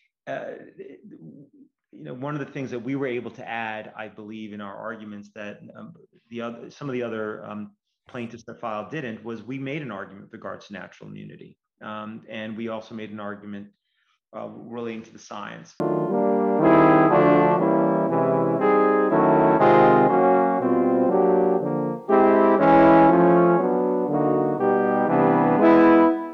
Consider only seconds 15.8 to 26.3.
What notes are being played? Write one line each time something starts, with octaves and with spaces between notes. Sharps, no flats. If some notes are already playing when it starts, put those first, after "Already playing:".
Already playing: D#3 F#3 A3 D4 F4
G3 A#3 D4
D#3 G3 C4 E4 G#4
D3 F3 A3 D4 F#4
E3 G3 A#3 C#4 E4
C3 E3 G#3 C#4 E4
G3 C4 D#4 G#4
D#3 F#3 A3 C#4 E4
C3 D#3 G#3 C4 F4
F#3 A#3 C#4 F#4
B2 G3 C4 F4
F#3 A#3 D4 G4
D3 F3 A#3
G#3 C4 E4 G4
E3 G#3 C#4 E4
F3 A3 C#4
F#3 B3 D4
D3 F#3 A#3 D#4 F#4
B2 G3 B3 D#4 G4
C3 E3 G3 B3 D4
G#3 B3 E4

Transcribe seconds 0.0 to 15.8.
uh, you know, one of the things that we were able to add, I believe, in our arguments that um, the other, some of the other um, plaintiffs that filed didn't, was we made an argument with regards to natural immunity, um, and we also made an argument uh, relating to the science.